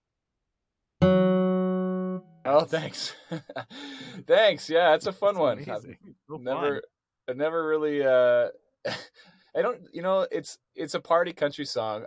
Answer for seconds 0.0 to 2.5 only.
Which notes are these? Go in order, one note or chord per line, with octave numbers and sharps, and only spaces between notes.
F#3